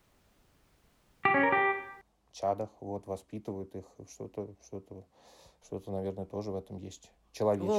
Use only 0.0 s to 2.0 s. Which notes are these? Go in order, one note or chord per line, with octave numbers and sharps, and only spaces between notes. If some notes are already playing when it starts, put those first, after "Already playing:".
G4
C#4
A#4
G4